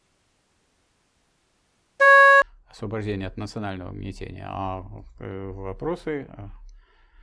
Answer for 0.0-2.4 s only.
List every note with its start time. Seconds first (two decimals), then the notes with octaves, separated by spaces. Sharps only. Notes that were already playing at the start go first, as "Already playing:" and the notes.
2.00 C#5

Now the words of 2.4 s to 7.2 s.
освобождения от национального угнетения, а э, вопросы